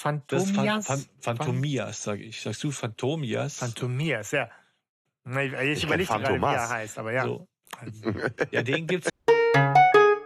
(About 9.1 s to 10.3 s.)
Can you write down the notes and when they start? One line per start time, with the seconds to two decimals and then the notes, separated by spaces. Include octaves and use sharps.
9.28 A#4
9.54 C#3
9.75 F#5
9.94 G#4